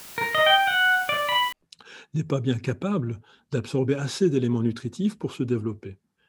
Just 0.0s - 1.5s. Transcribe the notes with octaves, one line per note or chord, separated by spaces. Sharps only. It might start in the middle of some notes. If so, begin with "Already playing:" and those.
A#4
D#5
G5
F#5
D5
B5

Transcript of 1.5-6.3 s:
n'est pas bien capable d'absorber assez d'éléments nutritifs pour se développer.